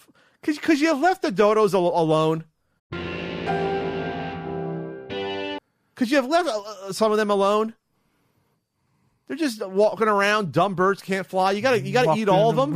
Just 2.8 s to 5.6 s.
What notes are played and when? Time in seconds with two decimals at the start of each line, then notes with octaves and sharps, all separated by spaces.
2.93 A1 F2 B3 F4
3.46 E3 G4 F5 G5
4.44 C2
5.10 G2 D4 B4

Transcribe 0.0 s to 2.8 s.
because you have left the dodos al- alone,